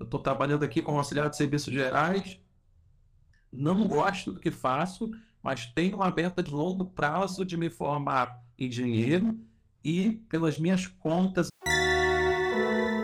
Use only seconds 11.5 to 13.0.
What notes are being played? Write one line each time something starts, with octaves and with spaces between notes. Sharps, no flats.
D#2 F#4 F5 A#5 A6 B6
A3 A#4 B4